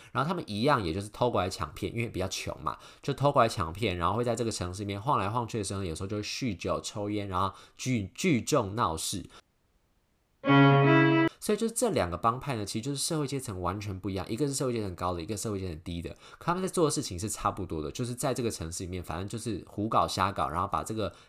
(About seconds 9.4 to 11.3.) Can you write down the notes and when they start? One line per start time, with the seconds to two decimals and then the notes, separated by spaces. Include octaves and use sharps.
10.45 C#3 C#4
10.85 E4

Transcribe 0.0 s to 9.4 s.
然后他们一样，也就是偷过来抢骗，因为比较穷嘛，就偷过来抢骗，然后会在这个城市里面晃来晃去的时候，有时候就会酗酒、有抽烟，然后聚聚众闹事。